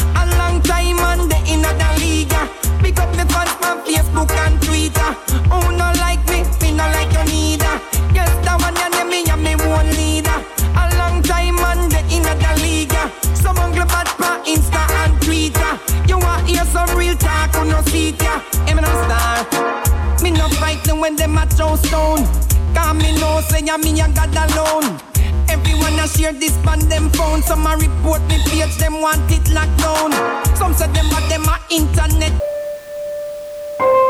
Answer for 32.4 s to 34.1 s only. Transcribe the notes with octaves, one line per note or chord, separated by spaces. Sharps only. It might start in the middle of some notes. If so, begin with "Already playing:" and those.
Already playing: D5
C5 C6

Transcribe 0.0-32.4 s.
a long time and the in the league. Pick up me fans from Facebook and Twitter. Who no like me, me no like you neither. Yes, that one you name me and me one leader. A long time and the in the league. Some ugly bad for Insta and Twitter. You want hear some real talk on no seat ya? Me no star. Me no fighting when them a throw stone. Cause me know say ya me and God alone. Everyone a share this on them phone. Some a report me page, them want it locked down. Some say them a them a internet